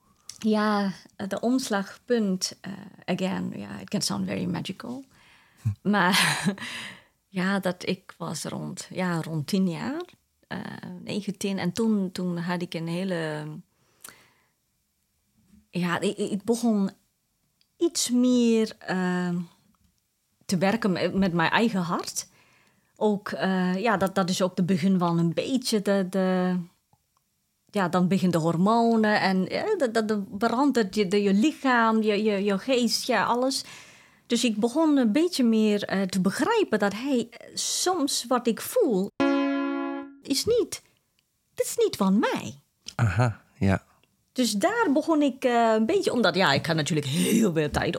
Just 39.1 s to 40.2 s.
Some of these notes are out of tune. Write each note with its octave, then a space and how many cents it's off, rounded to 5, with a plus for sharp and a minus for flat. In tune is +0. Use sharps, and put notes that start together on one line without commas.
C#4 +0 F4 -45